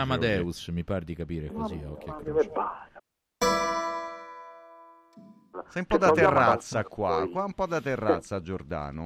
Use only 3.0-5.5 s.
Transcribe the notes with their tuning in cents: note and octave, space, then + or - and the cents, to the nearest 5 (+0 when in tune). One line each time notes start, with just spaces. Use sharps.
E4 +15 B4 +0 D5 +0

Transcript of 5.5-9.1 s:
Sei un po' da terrazza qua, qua un po' da terrazza Giordano.